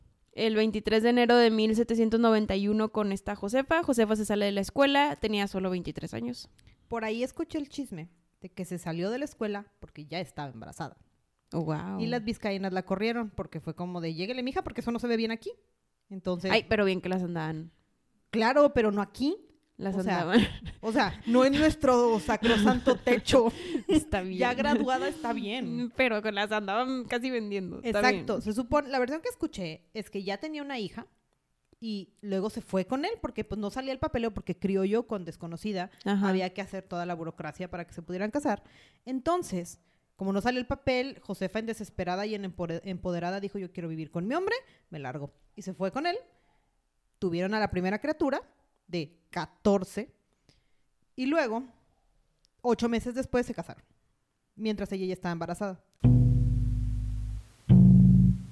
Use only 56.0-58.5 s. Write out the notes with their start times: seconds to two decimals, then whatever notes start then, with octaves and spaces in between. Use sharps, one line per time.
56.04 G#1 B2 B3
57.69 A1 C3 F#3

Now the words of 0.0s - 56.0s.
el 23 de enero de 1791 con esta Josefa. Josefa se sale de la escuela, tenía solo 23 años. Por ahí escuché el chisme de que se salió de la escuela porque ya estaba embarazada. Oh, wow. Y las vizcaínas la corrieron porque fue como de, lléguele, mija, porque eso no se ve bien aquí. Entonces, Ay, pero bien que las andaban. claro, pero no aquí. Las o sea, andaban. O sea, no en nuestro sacrosanto techo. Está bien. Ya graduada está bien. Pero que las andaban casi vendiendo. Exacto. Se supone, la versión que escuché es que ya tenía una hija y luego se fue con él porque pues no salía el papeleo porque criollo con desconocida Ajá. había que hacer toda la burocracia para que se pudieran casar. Entonces, como no salió el papel, Josefa en desesperada y en empoderada dijo yo quiero vivir con mi hombre, me largo. Y se fue con él. Tuvieron a la primera criatura de 14 y luego, ocho meses después, se casaron. Mientras ella ya estaba embarazada